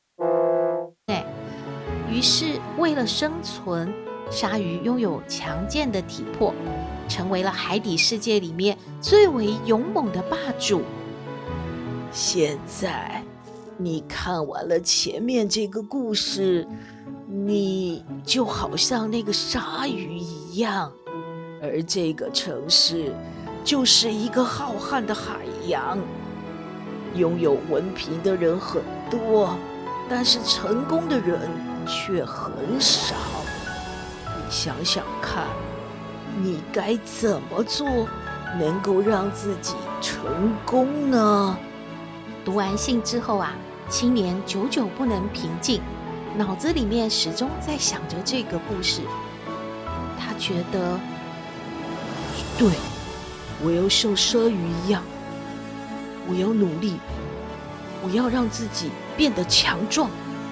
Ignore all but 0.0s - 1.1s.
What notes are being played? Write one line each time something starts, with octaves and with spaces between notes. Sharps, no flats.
E3 F3